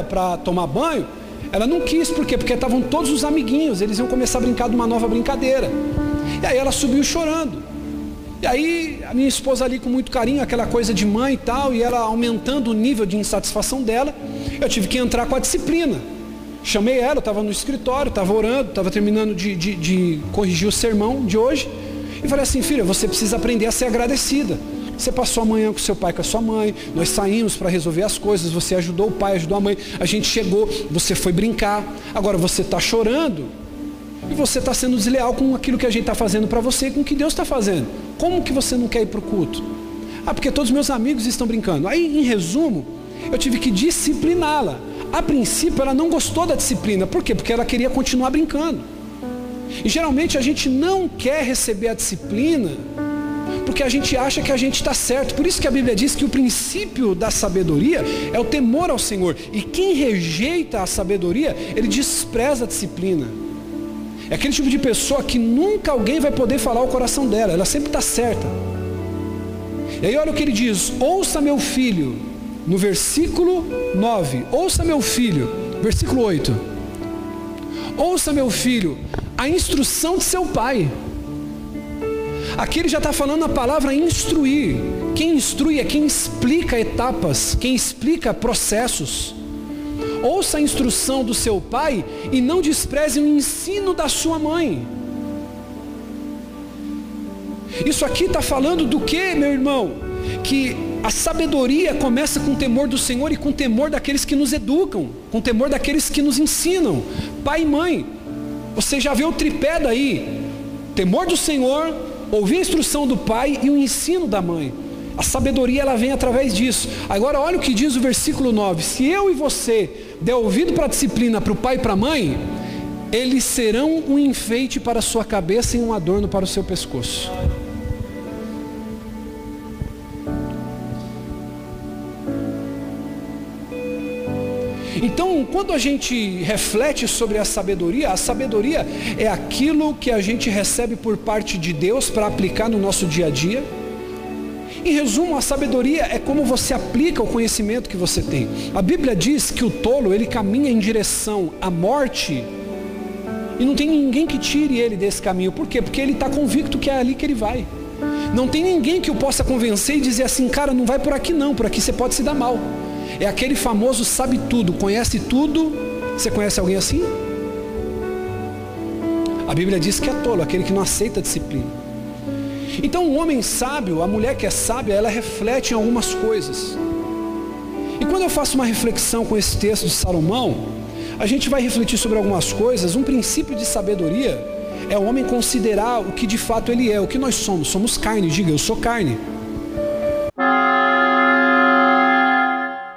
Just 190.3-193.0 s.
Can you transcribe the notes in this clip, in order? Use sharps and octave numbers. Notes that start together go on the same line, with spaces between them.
F#3 C4 F4 G#4